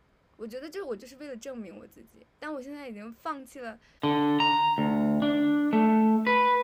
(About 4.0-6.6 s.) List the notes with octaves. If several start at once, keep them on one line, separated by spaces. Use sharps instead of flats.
D3
A#5
D2
D4
A3
B4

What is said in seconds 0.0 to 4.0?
我觉得就我就是为了证明我自己。但我现在已经放弃了。